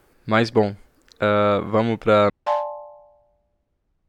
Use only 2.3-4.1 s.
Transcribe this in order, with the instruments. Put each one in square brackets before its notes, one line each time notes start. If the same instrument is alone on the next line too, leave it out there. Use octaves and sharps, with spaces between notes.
[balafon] D5 F5 G#5 A5 C6